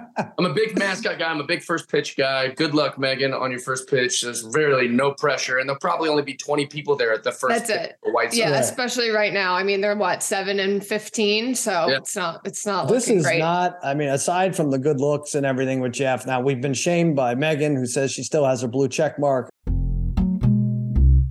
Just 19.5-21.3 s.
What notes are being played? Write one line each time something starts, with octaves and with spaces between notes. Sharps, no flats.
F1 F2
F#3 A3
B2 G#3
C2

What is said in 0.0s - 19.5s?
I'm a big mascot guy. I'm a big first pitch guy. Good luck, Megan, on your first pitch. There's really no pressure, and there'll probably only be 20 people there at the first. That's pitch it. for White Sox. Yeah, especially right now. I mean, they're what seven and fifteen, so Yeah. it's not it's not This is great. not, I mean, aside from the good looks and everything with Jeff, now we've been shamed by Megan, who says she still has her blue check mark.